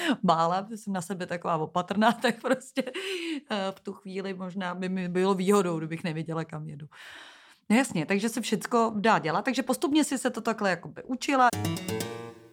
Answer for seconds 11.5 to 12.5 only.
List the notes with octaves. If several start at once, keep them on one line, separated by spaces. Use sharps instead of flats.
G#2
E3
F#3
A2
A#2